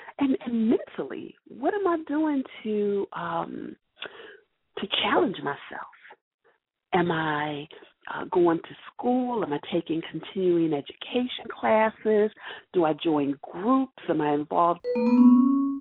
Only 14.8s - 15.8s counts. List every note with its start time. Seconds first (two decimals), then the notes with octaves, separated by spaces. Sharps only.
14.84 B4
14.95 A#3
15.06 B3
15.18 C#4